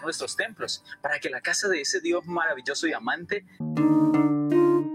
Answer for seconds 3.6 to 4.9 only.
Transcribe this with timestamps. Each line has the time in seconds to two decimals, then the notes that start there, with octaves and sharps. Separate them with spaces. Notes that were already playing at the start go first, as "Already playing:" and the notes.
Already playing: D#2
3.77 D3 D#4
4.14 D3
4.51 D#4 F4